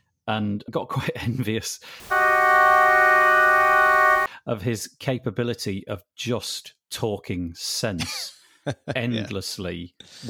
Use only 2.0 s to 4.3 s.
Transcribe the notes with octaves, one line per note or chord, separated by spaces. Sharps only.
F#4 G4 D#5 F#5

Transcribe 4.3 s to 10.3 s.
of his capability of just talking sense. endlessly yeah.